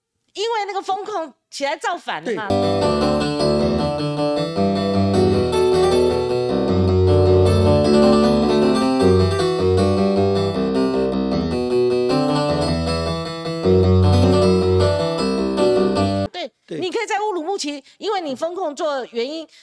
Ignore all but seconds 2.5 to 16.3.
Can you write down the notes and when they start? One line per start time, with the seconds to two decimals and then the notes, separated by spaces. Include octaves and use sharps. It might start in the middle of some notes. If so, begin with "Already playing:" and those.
Already playing: G2 B3
2.63 E3
2.81 D2 D4
3.01 D3 C4
3.20 D3 D4
3.40 D2 E4
3.60 E2
3.79 D3
3.98 D3
4.17 D3
4.37 E3
4.56 G2
4.76 E3
4.94 G2
5.14 E2 F#4
5.33 B2
5.53 B2 A4
5.72 E2 F#4
5.83 G4
5.91 B2 A4
6.10 B2
6.29 B2
6.49 C2
6.68 F#2
6.88 F#2
7.07 D3
7.26 F#2
7.46 D2 A4
7.65 D3
7.84 D2 E4
7.93 D4
8.02 D3 C4
8.12 D4
8.23 D2 B3
8.42 D2
8.49 A3
8.62 C3
8.75 G4
8.81 C3
9.00 F#2 G4
9.19 E3
9.31 G4
9.39 E3 F#4
9.59 F#2
9.77 G2 F#4
9.97 G2
10.16 G2
10.36 E3
10.55 C2
10.75 C3
10.94 C2
11.12 C2
11.32 E2
11.51 B2
11.70 B2
11.90 B2
12.09 D3 C4
12.28 D3
12.35 D4
12.49 E2
12.61 E4
12.67 E2
12.87 E3 E4
13.06 E3
13.25 E3
13.45 E3
13.64 F#2
13.83 F#2
14.03 D3
14.13 B3
14.22 F#2 C4
14.32 D4
14.42 F#2 E4
14.61 F#2
14.80 E3 D4
14.99 E3
15.18 C2 E4
15.38 C2
15.57 B2 D4
15.76 C2
15.96 G2 D4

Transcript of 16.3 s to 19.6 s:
对，对你可以在乌鲁木齐，因为你风控做原因，